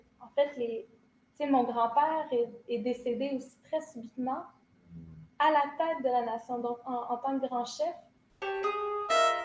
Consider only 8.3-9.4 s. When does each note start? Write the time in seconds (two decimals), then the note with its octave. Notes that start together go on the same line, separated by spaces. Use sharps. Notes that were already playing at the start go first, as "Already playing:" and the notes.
8.42 G4 C#5 A5
8.63 G#4 D#6
9.10 D#4 F4 A#4 E5